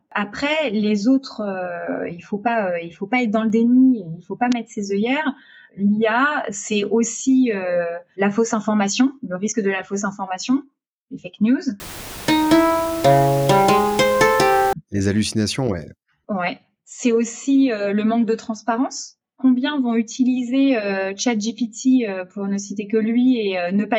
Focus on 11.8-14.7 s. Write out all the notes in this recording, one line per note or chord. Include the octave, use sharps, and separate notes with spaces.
D#4
E4
C#3
G3
G#3
C5
A4
G4